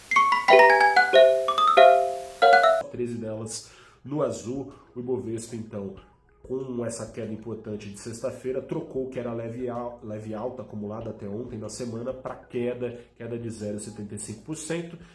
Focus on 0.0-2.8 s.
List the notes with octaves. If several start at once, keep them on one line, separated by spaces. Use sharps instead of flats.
C7
C#6 C#7
B5 B6
G4 B4 E5 G5 B5 B6
A#5 A#6
G#5 G#6
G#5 G#6
F#5 F#6
G4 C5 E5
D6
D#6
E6
G4 C5 E5 F5 F6
A#4 C#5 F5 F#5 F6
F#5 F#6
E5 E6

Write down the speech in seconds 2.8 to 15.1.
13 delas no azul. O Ibovespa então com essa queda importante de sexta-feira, trocou que era leve, leve alta acumulada até ontem na semana para queda, queda de 0,75%.